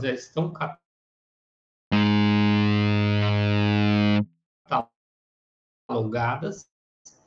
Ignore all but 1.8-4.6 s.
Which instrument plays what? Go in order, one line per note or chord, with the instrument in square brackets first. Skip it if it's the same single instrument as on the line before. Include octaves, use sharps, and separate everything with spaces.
[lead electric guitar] G#2 G#3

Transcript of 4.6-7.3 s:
catalogadas,